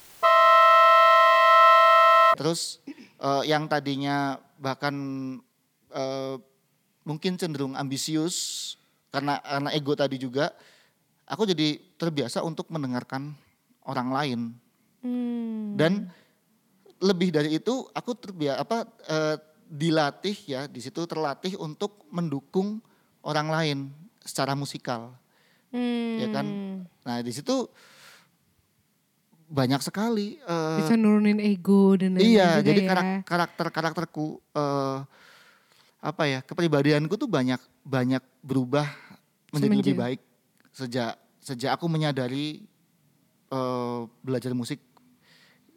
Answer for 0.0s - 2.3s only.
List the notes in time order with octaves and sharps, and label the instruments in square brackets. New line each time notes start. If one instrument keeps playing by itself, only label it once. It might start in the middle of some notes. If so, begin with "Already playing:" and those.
[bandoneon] D#5 E5 C6 E6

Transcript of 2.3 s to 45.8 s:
Terus eh, yang tadinya bahkan eh, mungkin cenderung ambisius karena karena ego tadi juga, aku jadi terbiasa untuk mendengarkan orang lain Hmm. dan lebih dari itu aku terbiasa apa eh, dilatih ya di situ terlatih untuk mendukung orang lain secara musikal Hmm. ya kan nah di situ banyak sekali eh, Bisa nurunin ego dan lain-lain iya juga jadi ya. karak- karakter karakterku eh, apa ya kepribadianku tuh banyak banyak berubah menjadi Semenjak- lebih baik sejak sejak aku menyadari eh, belajar musik